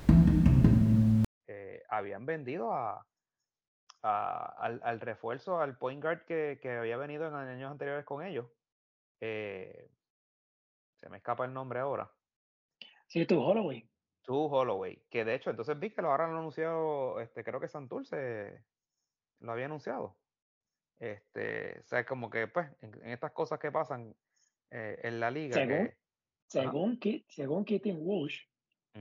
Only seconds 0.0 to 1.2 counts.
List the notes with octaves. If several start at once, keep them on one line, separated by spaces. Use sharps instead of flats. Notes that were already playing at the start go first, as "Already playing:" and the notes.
E3
D#3
C3
A2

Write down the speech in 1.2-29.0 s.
eh, habían vendido a, al, refuerzo, al point guard que, había venido en años anteriores con ellos. Eh, se me escapa el nombre ahora. Sí, tú, Holloway. To Holloway, que de hecho, entonces vi que lo ahora lo anunciado, este, creo que Santurce lo había anunciado. Este, o sea, como que pues, en, estas cosas que pasan eh, en la liga. Según, según, según Keating Wush,